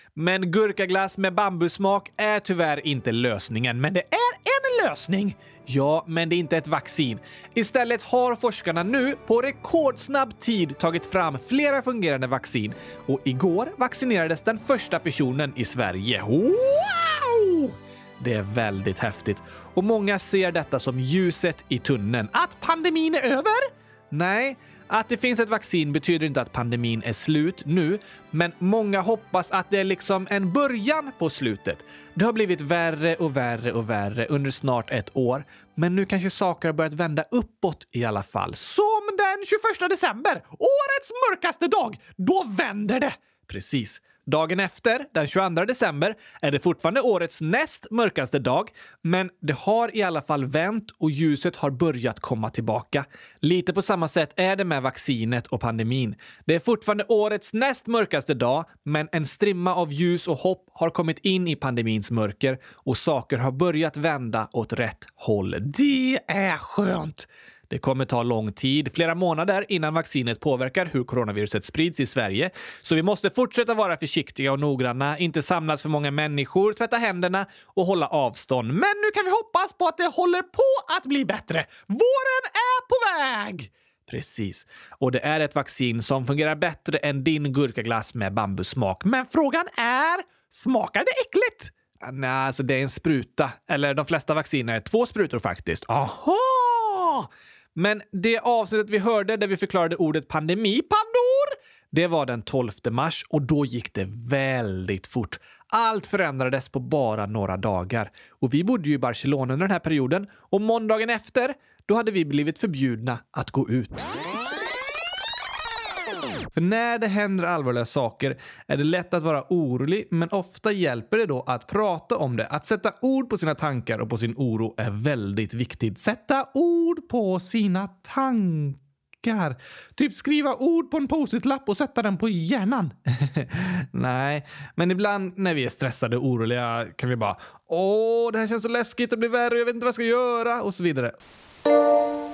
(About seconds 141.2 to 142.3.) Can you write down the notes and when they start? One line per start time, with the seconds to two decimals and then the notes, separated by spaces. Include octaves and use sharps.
141.65 D4 A#4 D5 F5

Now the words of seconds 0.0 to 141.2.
Men gurkaglass med bambusmak är tyvärr inte lösningen. Men det är En lösning! Ja, men det är inte ett vaccin. Istället har forskarna nu på rekordsnabb tid tagit fram flera fungerande vaccin och igår vaccinerades den första personen i Sverige. Wow! Det är väldigt häftigt och många ser detta som ljuset i tunneln. Att pandemin är över? Nej, att det finns ett vaccin betyder inte att pandemin är slut nu, men många hoppas att det är liksom en början på slutet. Det har blivit värre och värre och värre under snart ett år, men nu kanske saker har börjat vända uppåt i alla fall. Som den 21 december, årets mörkaste dag. Då vänder det! Precis. Dagen efter, den 22 december, är det fortfarande årets näst mörkaste dag, men det har i alla fall vänt och ljuset har börjat komma tillbaka. Lite på samma sätt är det med vaccinet och pandemin. Det är fortfarande årets näst mörkaste dag, men en strimma av ljus och hopp har kommit in i pandemins mörker och saker har börjat vända åt rätt håll. Det är skönt! Det kommer ta lång tid, flera månader, innan vaccinet påverkar hur coronaviruset sprids i Sverige. Så vi måste fortsätta vara försiktiga och noggranna, inte samlas för många människor, tvätta händerna och hålla avstånd. Men nu kan vi hoppas på att det håller på att bli bättre. Våren är på väg! Precis. Och det är ett vaccin som fungerar bättre än din gurkaglass med bambussmak. Men frågan är, smakar det äckligt? Ah, nej, alltså det är en spruta. Eller de flesta vacciner är två sprutor faktiskt. Aha! Men det avsnittet vi hörde där vi förklarade ordet pandemi, pandor, det var den 12 mars och då gick det väldigt fort. Allt förändrades på bara några dagar. Och vi bodde ju i Barcelona under den här perioden och måndagen efter, då hade vi blivit förbjudna att gå ut. För när det händer allvarliga saker är det lätt att vara orolig, men ofta hjälper det då att prata om det. Att sätta ord på sina tankar och på sin oro är väldigt viktigt. Sätta ord på sina tankar. Typ skriva ord på en post-it-lapp och sätta den på hjärnan. Nej, men ibland när vi är stressade och oroliga kan vi bara Åh, det här känns så läskigt, det blir värre, jag vet inte vad jag ska göra och så vidare.